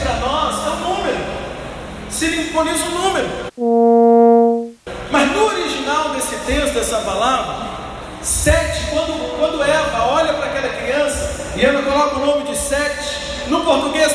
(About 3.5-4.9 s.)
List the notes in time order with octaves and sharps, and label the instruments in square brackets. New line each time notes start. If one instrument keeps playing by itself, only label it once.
[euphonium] A#3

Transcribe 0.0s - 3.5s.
para nós é um número. Simboliza um número.